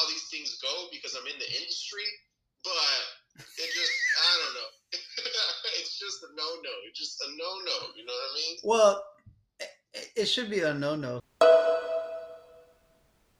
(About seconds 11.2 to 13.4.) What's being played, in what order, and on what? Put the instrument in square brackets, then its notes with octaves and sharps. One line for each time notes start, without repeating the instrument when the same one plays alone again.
[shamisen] B4 E5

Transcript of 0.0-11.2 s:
these things go because I'm in the industry. But it just, I don't know. it's just a no no. It's just a no no. You know what I mean? well, it, should be a no-no